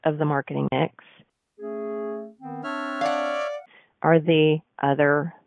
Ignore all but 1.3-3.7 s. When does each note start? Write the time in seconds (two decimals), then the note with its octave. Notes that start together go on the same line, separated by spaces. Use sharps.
1.59 A3 C#4 G#4
2.39 D#3 B3 C4
2.64 C4 D4 C#5 E5 F6
3.01 D5 F5 F#5